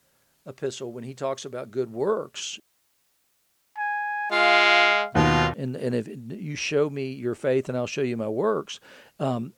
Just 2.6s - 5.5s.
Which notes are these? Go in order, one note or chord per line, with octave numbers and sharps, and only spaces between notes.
G#5
G#3 F4 F5
D#2 B2 F4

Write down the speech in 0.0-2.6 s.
epistle, when he talks about good works,